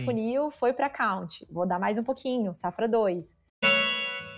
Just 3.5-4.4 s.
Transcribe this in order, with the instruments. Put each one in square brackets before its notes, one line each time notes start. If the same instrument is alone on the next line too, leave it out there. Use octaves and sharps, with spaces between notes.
[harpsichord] B4 C#5 E5 F#5 B5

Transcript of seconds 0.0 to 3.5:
funil, foi para account. Vou dar mais um pouquinho, safra 2,